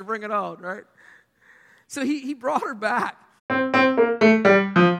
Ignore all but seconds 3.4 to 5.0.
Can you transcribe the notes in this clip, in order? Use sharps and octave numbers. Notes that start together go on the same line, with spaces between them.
C4
C4
A#3
A3
G3
F3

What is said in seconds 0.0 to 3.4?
Bring it on, right? So he, he brought her back